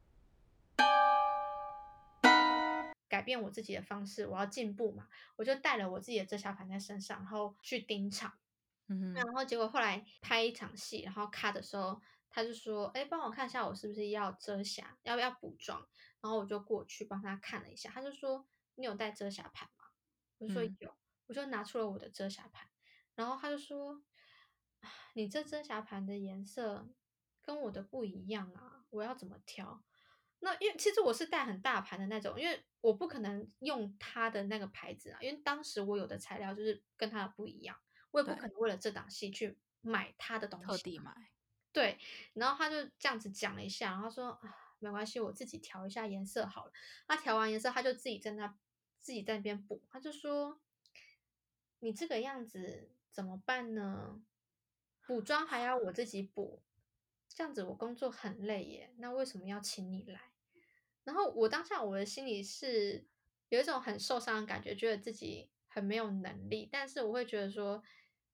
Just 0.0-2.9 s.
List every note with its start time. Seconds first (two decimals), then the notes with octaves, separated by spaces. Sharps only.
0.79 D5 G5 G#5
2.24 D#4 F5 F#5 B5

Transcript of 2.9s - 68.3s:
改变我自己的方式，我要进步嘛，我就带了我自己的遮瑕盘在身上，然后去盯场。然后结果后来拍一场戏，然后卡的时候，他就说：“哎，帮我看一下，我是不是要遮瑕，要不要补妆？”然后我就过去帮他看了一下，他就说：“你有带遮瑕盘吗？”我说：“有。”我就拿出了我的遮瑕盘，然后他就说：“你这遮瑕盘的颜色跟我的不一样啊，我要怎么挑？”那因为其实我是带很大盘的那种，因为我不可能用他的那个牌子啊，因为当时我有的材料就是跟他的不一样。我也不可能为了这档戏去买他的东西，特地买。对，然后他就这样子讲了一下，然后说啊，没关系，我自己调一下颜色好了。他调完颜色，他就自己在那自己在那边补。他就说，你这个样子怎么办呢？补妆还要我自己补，这样子我工作很累耶。那为什么要请你来？然后我当下我的心里是有一种很受伤的感觉，觉得自己很没有能力，但是我会觉得说。